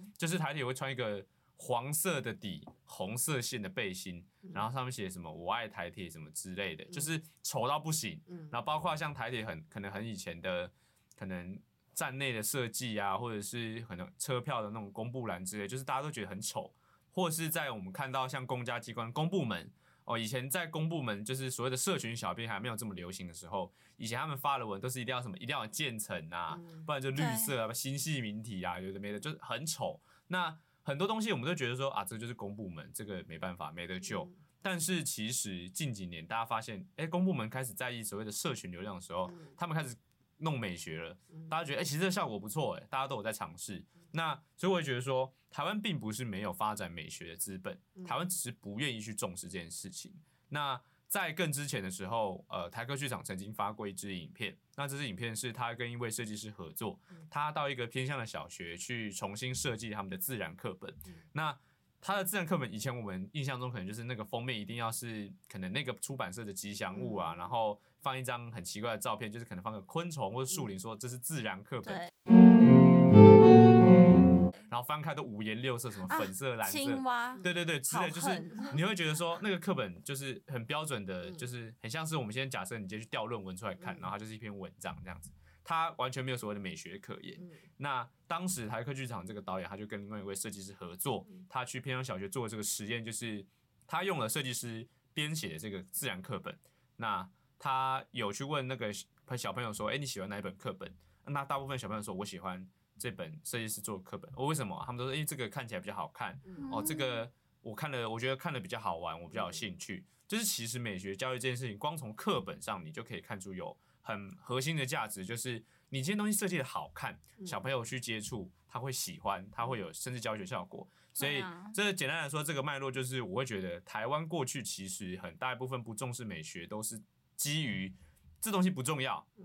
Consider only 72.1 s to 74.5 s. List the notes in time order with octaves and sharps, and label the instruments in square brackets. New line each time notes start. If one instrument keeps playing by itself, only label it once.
[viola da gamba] F#3 A3 A#3
C3 F3
G#2 G4 A4
A#2 F#4
F3 F#3 F#4
F2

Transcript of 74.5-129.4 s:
然后翻开都五颜六色，什么粉色、蓝色，青蛙，对对对，之类就是你会觉得说那个课本就是很标准的，就是很像是我们现在假设你直接去调论文出来看，然后它就是一篇文章这样子，它完全没有所谓的美学可言。那当时台科剧场这个导演他就跟另外一位设计师合作，他去偏乡小学做这个实验，就是。他用了设计师编写的这个自然课本，那他有去问那个小朋友说：“哎，你喜欢哪一本课本？”那大部分小朋友说：“我喜欢这本设计师做的课本。”我为什么？他们都说：“因为这个看起来比较好看哦，这个我看了，我觉得看的比较好玩，我比较有兴趣。”就是其实美学教育这件事情，光从课本上你就可以看出有很核心的价值，就是你这些东西设计的好看，小朋友去接触他会喜欢，他会有甚至教学效果。所以，这简单来说，这个脉络就是，我会觉得台湾过去其实很大一部分不重视美学，都是基于这东西不重要，